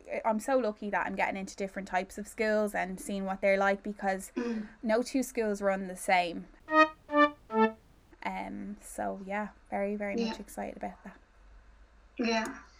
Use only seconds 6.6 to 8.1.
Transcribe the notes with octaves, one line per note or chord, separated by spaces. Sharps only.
D#4 D#5
D4 D5
A3 A4